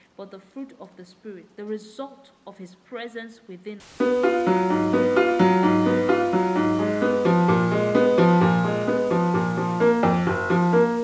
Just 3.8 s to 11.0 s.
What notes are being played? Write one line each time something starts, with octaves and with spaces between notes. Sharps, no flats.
B3
F4
F#3
G#2
B3
F4
F#3
G#2
B3
F4
F#3
G#2
G#3
B3
F3
A#2
G#3
B3
F3
A#2
G#3
B3
F3
A#2
F3
A#3
F2
F#1
F3
A#3